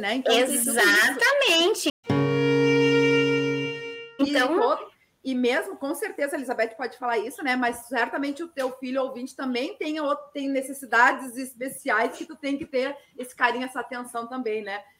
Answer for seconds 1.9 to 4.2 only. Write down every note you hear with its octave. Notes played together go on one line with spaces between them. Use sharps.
C#3 A#4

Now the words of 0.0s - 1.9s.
né? Então, Exatamente.